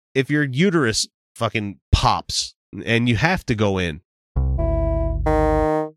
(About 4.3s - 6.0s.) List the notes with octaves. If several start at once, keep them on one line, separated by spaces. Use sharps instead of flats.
C2
G#1 D2 E4
D#3